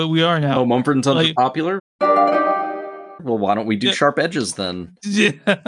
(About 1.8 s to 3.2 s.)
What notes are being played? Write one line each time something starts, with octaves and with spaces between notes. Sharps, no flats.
D4 G4 A#4 D5
F5
D5
D#4 G4 D#5